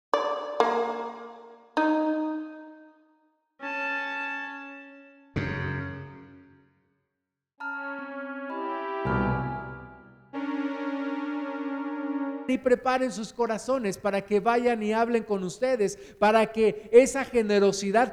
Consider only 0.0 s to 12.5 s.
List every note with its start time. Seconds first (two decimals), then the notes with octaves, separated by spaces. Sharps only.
0.13 D5
0.60 A#3
1.77 D#4
3.60 C#4 A5
5.36 F#2 C#3
7.60 C#4 A5 A#5 F6
7.99 C4
8.50 E4 G4 D#5 B5
9.05 C2 B2 G#5 F6
10.33 C#4 D4 A#4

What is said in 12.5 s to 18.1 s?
y preparen sus corazones, para que vayan y hablen con ustedes, para que esa generosidad